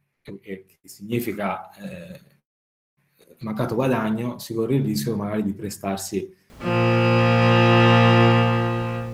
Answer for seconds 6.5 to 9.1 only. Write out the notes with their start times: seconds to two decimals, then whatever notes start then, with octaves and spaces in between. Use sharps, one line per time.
6.63 A#2 F3